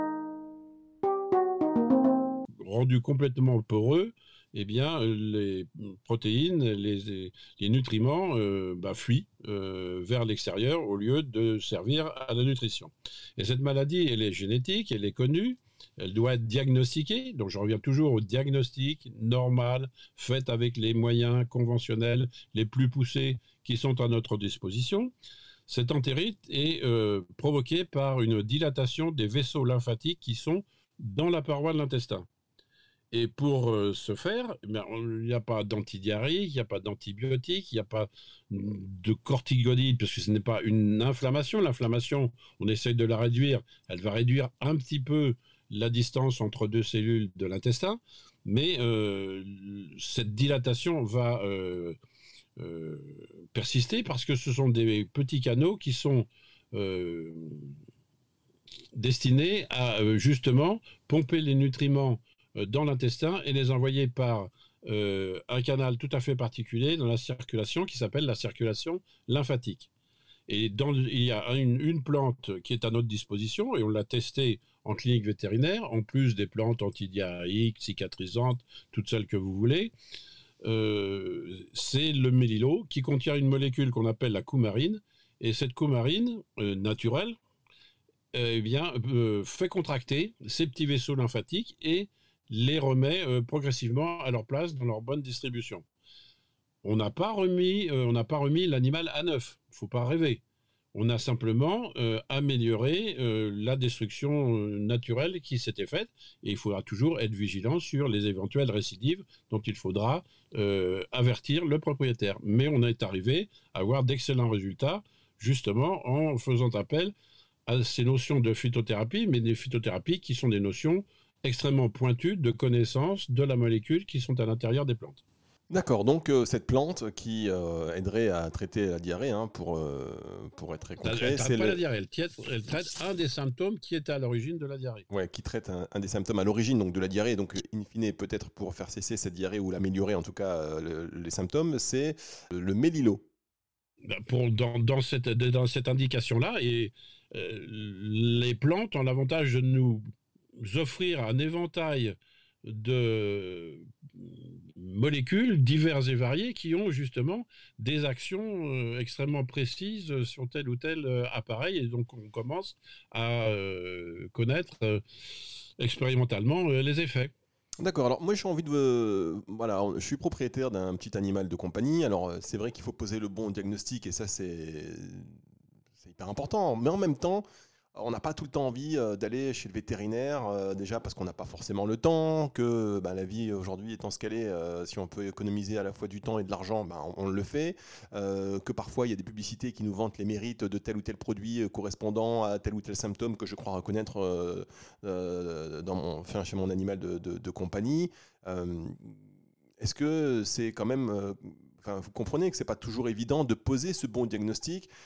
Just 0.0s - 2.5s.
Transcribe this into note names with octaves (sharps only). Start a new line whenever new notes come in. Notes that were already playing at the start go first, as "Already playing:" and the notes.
Already playing: D#4
G4
F#4
D#4
A#3
C4
C4